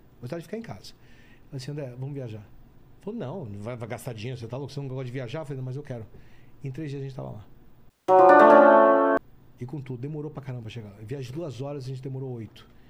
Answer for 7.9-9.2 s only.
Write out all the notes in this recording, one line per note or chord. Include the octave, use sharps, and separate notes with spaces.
F#3
F3
D4
A3
C#4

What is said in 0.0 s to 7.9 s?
gostava de ficar em casa. Eu falei assim, André, vamos viajar. Falou, não, não vai, vai gastar dinheiro, você tá louco, você não gosta de viajar? Eu falei, não, mas eu quero. Em três dias a gente tava lá.